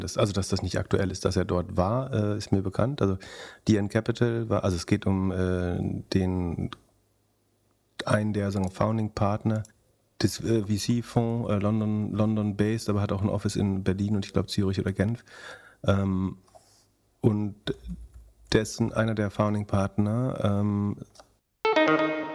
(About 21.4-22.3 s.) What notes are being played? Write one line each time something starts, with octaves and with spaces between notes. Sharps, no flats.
A4
D#4
D#3
D#4